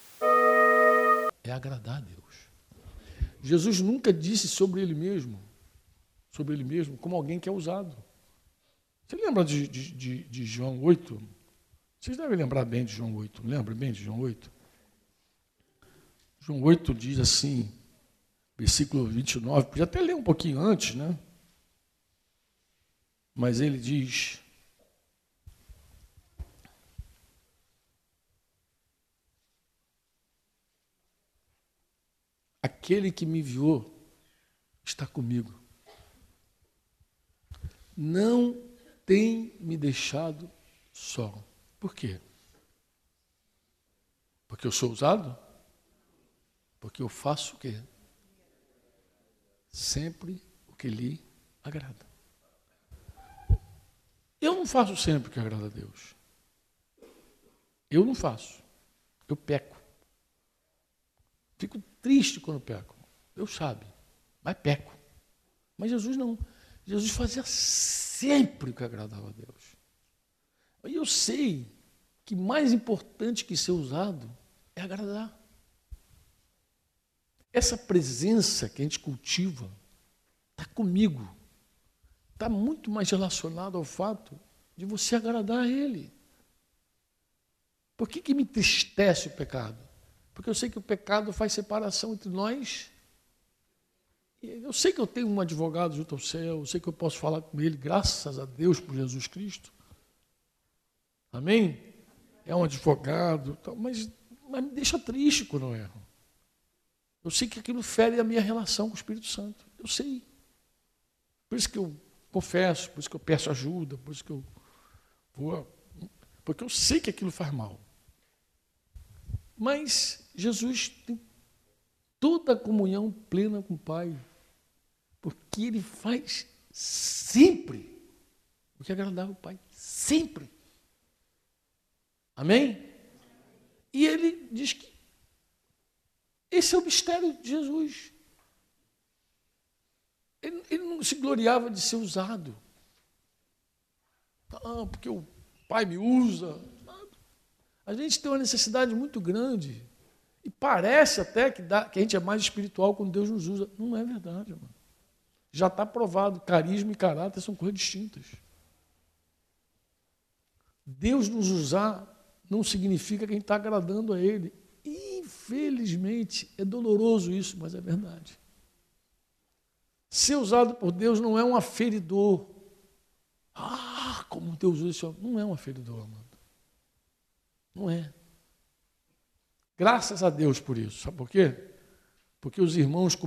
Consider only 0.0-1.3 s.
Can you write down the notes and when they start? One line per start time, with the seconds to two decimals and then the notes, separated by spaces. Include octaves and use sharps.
0.23 B3 A4 D#5